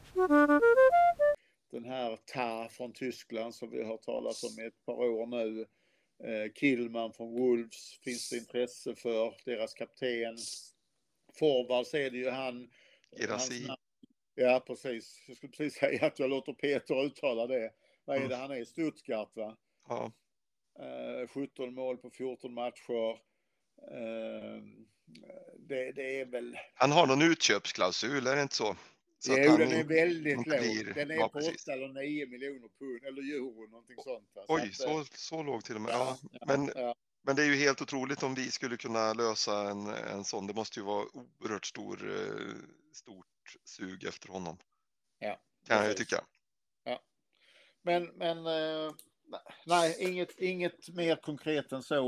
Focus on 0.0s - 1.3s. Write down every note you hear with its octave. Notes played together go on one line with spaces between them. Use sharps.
F#4
D4
D4
A#4
C5
F5
D5